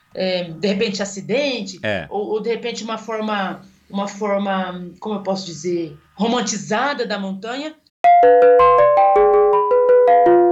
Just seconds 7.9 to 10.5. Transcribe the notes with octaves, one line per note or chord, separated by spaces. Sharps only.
F5
B4
B4
C6
D5
G5
G#4
G#4
B5
B4
B4
F5
F4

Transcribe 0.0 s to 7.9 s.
é, de repente, acidente, É. ou, ou, de repente uma forma, uma forma, como eu posso dizer, romantizada da montanha,